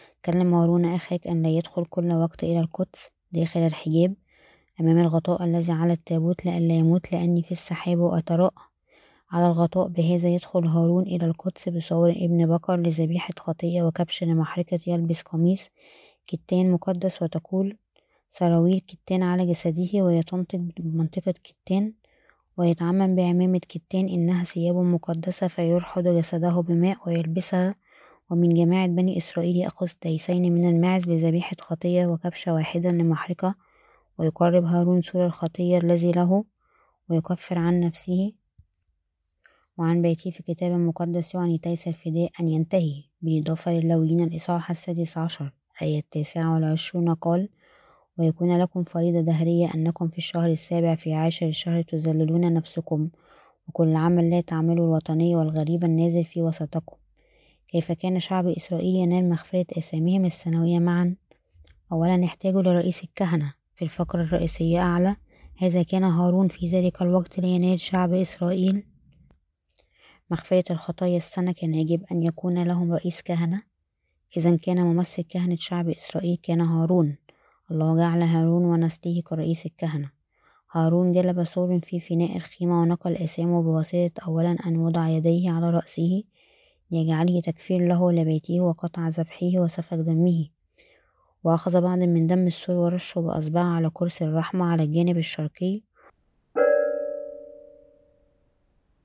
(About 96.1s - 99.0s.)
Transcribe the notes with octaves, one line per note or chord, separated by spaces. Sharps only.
C#4 D4 A#4 B4 C#5 D5